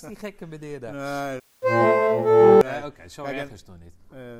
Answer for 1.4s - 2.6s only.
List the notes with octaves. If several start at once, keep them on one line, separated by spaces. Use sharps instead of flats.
A#2 C5
A3
A3
A#2
A#2 A4
G3